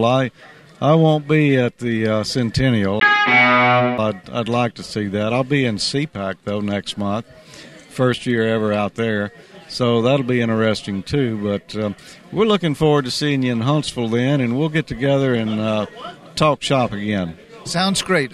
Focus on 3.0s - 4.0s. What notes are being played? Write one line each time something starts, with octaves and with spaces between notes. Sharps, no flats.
G#4
B2